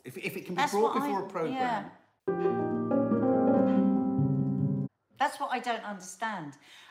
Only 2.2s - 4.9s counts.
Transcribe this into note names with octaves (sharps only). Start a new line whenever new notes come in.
F3 G4
G4
A#2
D#4
A#2
A#2 C#4
A#2 A#3
C4
G#3
C#4
G3 C4
G3
G3
C#3
G3
C#3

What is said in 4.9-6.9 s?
That's what I don't understand.